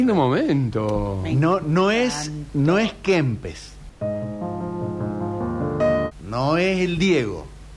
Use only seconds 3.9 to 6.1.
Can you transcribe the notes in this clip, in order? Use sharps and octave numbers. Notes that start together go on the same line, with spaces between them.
G#2 D#5
G#2
F3
F3
G#2
G#2
F3
D#2
D3
D#2 D#5